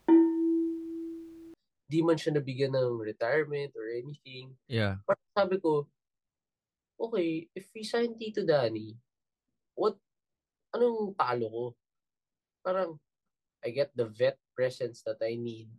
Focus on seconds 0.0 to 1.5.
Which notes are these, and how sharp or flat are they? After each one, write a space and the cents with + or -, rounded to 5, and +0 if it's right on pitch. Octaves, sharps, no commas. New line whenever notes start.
E4 +0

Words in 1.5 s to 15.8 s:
di man siya nabigyan ng retirement or anything. Yeah. Parang sabi ko, okay, if we sign Tito Danny, what, anong talo ko? Parang, I get the vet presence that I need.